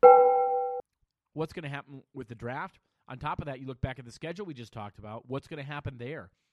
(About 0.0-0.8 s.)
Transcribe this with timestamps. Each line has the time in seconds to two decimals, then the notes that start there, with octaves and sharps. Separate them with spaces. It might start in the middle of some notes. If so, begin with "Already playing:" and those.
0.03 B4 G5 G#5